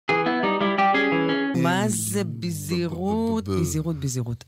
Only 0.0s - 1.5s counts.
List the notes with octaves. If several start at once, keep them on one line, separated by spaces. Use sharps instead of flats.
E3 G#4
B3 E4
G3 D#4
G3 E4
G3 G4
C#4 G#4
E3
C#4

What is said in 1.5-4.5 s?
מה זה בזהירות, בזהירות, בזהירות.